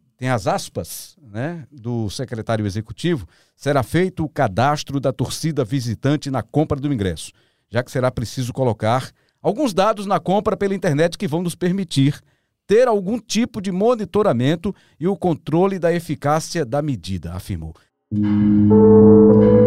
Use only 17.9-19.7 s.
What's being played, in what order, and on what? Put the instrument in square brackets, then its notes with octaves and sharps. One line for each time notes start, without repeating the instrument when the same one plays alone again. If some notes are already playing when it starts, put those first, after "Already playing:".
[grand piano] G#2
G#1
G#2 A4
G#1
A1 B4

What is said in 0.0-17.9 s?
tem as aspas né, do secretário executivo: será feito o cadastro da torcida visitante na compra do ingresso, já que será preciso colocar alguns dados na compra pela internet que vão nos permitir ter algum tipo de monitoramento e o controle da eficácia da medida, afirmou.